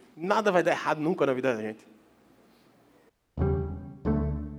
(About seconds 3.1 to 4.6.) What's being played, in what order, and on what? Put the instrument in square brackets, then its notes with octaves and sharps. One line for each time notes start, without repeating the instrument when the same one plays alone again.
[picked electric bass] E1 E2 C#3 G3
D2 D3 A3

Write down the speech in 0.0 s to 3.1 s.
Nada vai dar errado nunca na vida da gente.